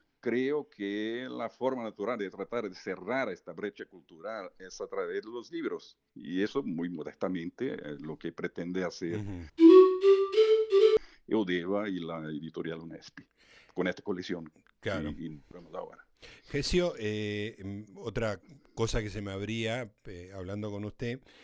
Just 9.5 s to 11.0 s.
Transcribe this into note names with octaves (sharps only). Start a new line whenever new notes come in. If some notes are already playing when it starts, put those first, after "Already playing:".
E4
F#4
G4
G4
A4
G4
A4